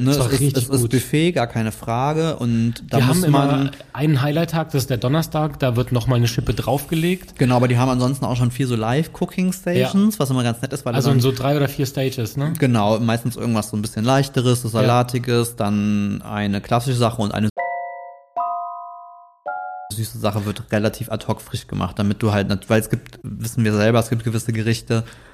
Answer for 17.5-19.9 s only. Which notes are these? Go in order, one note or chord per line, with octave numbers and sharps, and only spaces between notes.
C5 C#5 F5 A#5 B5 B6
F5 B5 C6 D#6
D5 F#5 G#5 F6